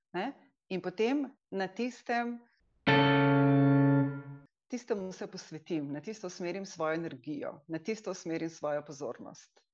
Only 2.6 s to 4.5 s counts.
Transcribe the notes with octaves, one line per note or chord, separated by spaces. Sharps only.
C#3 A4